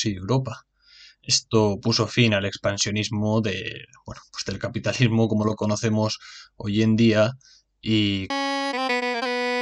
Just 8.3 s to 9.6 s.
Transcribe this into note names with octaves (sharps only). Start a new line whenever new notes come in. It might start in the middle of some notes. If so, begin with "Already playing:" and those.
Already playing: C#4
B3
C4
B3
B3
A#3
C4
B3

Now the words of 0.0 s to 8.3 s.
y Europa. Esto puso fin al expansionismo pues del capitalismo como lo conocemos hoy en día y